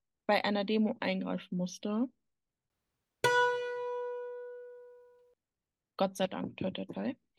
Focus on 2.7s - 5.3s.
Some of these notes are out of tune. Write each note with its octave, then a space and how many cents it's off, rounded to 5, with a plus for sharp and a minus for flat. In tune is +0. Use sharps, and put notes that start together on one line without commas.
B4 -15